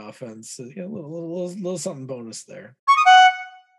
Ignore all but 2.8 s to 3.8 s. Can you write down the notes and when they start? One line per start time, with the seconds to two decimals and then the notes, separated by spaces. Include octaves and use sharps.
2.88 C#6
2.97 D#6
3.05 F#5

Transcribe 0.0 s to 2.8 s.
offense, yeah, a little, little, little, little something bonus there.